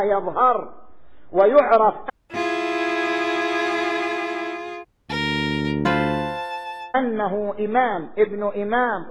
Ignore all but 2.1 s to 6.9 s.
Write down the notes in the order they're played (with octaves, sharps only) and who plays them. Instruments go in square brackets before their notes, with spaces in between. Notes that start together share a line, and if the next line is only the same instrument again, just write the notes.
[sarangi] E4 [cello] F4 G#4
[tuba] D2 [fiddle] A#4
[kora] F4 B4 C5 [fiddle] A5